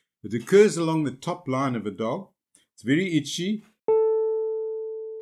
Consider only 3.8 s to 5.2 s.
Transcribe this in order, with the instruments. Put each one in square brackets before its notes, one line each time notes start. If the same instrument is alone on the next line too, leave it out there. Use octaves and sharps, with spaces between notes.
[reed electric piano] A4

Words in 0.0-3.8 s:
It occurs along the top line of a dog. It's very itchy,